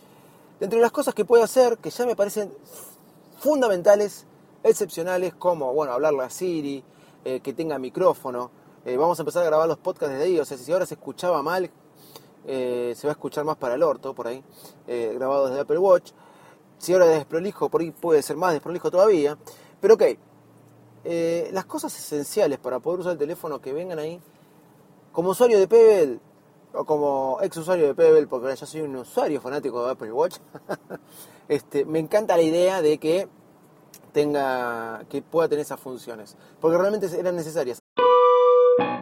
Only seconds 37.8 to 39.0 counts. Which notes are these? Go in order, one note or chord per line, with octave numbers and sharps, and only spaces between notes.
B4 D6
B1 G#5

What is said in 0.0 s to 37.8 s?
Entre las cosas que puede hacer, que ya me parecen fundamentales, excepcionales, como, bueno, hablarle a Siri, eh, que tenga micrófono, eh, vamos a empezar a grabar los podcasts desde ahí, o sea, si ahora se escuchaba mal, eh, se va a escuchar más para el orto, por ahí, grabado desde Apple Watch. Si ahora es desprolijo, por ahí puede ser más desprolijo todavía. Pero ok, las cosas esenciales para poder usar el teléfono que vengan ahí, como usuario de Pebble, como ex usuario de Pebble, porque ahora ya soy un usuario fanático de Apple Watch, este, me encanta la idea de que tenga que pueda tener esas funciones, porque realmente eran necesarias.